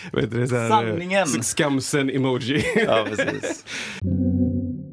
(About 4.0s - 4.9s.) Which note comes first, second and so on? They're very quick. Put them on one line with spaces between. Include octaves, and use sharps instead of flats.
F#2 F#3 C4 D3 B3